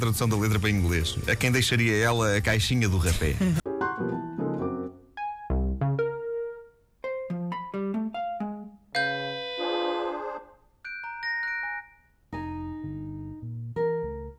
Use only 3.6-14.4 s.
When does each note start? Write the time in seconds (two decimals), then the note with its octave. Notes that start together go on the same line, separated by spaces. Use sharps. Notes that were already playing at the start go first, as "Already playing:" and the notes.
3.66 C#4 E4 G4 G#4
3.81 F#5 A#5 C6 C#6 F#6 G6
3.98 B2 F3 G3 A#3 B3
4.10 E3 A5
4.38 C#3 F3 G#3 A#3 D#4 A4
4.58 F#2 F#3 C4 A#4 D6
5.17 G#5
5.50 C2
5.81 C#3
5.99 A#4
7.04 C5
7.30 F3
7.52 B5
7.74 G3
7.94 A3
8.14 F5
8.40 G#3
8.95 C#3 B4 F5 G6
9.59 D4 F4 G#4 C5
10.85 F#6 G6 D7
11.04 A#5
11.23 A#6
11.43 F#6 D7
11.63 G#5
12.32 F1 D#4 G#5
12.84 G1 D3
13.42 A#2
13.76 E3 D4 A#4
14.02 C#2 A3